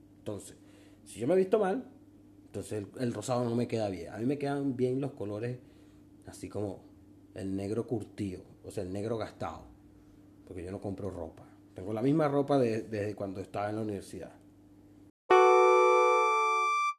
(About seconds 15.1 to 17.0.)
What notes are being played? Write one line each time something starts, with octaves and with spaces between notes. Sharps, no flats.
F#4 A4 B4 D6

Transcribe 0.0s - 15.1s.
Entonces, si yo me he visto mal, entonces el, el, rosado no me queda bien. A mí me quedan bien los colores así como el negro curtido, o sea, el negro gastado porque yo no compro ropa. Tengo la misma ropa desde cuando estaba en la universidad,